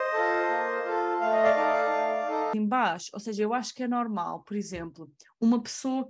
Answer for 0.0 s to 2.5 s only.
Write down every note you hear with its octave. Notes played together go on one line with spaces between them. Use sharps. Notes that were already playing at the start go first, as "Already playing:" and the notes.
Already playing: C5 D#5
F4 A4
A#3
F4 A4
A3 F5
D#5
D5 F5
D#4 A4
A3
D#4 A4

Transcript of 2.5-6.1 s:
embaixo. Ou seja, eu acho que é normal, por exemplo, uma pessoa